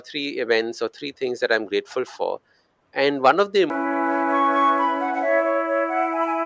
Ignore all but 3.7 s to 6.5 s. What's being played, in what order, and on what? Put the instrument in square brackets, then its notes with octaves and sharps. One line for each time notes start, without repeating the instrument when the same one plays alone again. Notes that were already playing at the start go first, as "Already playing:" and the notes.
Already playing: [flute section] C#4 E4 B4
C#6
C#6
B5
F#5
F#5
E4 C#5 E5
C#5
C#5
F#5
G#5
B5
G#5